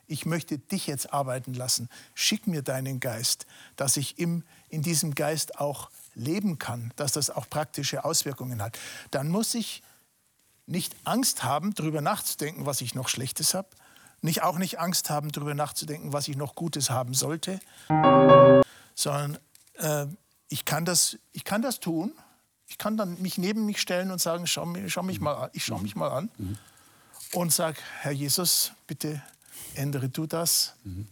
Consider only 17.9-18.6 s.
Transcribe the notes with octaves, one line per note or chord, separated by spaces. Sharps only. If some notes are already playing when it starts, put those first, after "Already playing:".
Already playing: D#3
C3 C#5
C3 C#5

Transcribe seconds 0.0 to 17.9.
Ich möchte dich jetzt arbeiten lassen. Schick mir deinen Geist, dass ich im, in diesem Geist auch leben kann, dass das auch praktische Auswirkungen hat. Dann muss ich nicht Angst haben, darüber nachzudenken, was ich noch Schlechtes habe, nicht auch nicht Angst haben, darüber nachzudenken, was ich noch Gutes haben sollte,